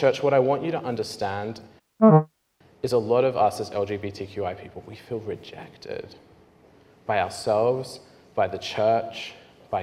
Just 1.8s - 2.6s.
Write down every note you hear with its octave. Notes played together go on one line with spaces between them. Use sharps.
A3
D#3